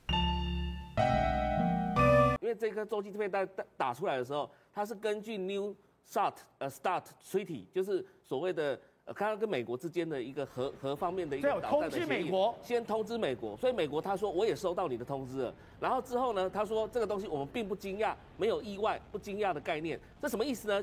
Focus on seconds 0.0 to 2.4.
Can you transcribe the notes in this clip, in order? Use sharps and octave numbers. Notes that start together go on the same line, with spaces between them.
C#2 F3 A5 F7
A2 C3 D#5 E5 F#5 G5
B1 D3 G#3
F3 G#3 A#3
C2 C3 B3 D5 D6 D#7